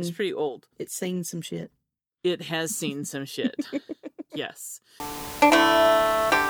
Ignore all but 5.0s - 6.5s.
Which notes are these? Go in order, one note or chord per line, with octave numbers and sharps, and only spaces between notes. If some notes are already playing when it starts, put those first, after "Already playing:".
Already playing: D3
D4
D3 A3 E4
D3 G4